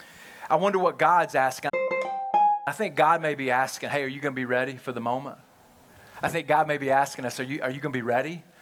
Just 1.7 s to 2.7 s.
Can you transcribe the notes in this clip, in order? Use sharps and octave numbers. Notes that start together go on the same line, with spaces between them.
C5
C5
G5
G#5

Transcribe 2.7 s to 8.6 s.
I think God may be asking, hey, are you going to be ready for the moment? I think God may be asking us, are you, are you going to be ready